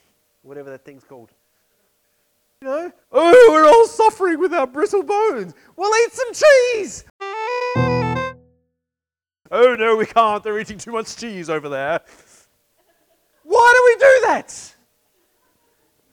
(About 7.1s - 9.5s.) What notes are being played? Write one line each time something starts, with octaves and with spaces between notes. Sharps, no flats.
G4
A4
B4
B4
E2 B2 B3 C5
B4
A4
C5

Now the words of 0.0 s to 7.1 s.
Whatever that thing's called. You know, oh, we're all suffering with our brittle bones. We'll eat some cheese.